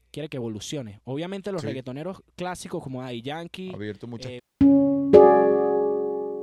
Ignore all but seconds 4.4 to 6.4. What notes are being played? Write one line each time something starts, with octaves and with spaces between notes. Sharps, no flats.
C#4
F#4 G#4 D5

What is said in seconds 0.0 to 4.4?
quiere que evolucione. Obviamente los Sí. reggaetoneros clásicos como Daddy Yankee, abierto muchas eh.